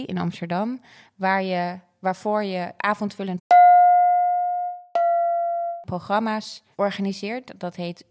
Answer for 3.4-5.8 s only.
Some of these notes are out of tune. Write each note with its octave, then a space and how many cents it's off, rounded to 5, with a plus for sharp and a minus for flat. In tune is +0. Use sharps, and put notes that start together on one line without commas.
F5 +35
F5 -30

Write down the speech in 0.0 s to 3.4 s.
in Amsterdam. Waar je, waarvoor je avondvullend